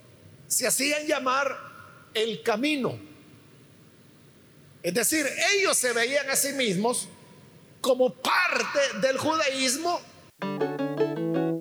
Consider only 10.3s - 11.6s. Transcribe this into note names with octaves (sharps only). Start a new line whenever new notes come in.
D3 G3
C#4 F#4 A4
D3 C#4
E4 A4
E3 A3
C#4 F#4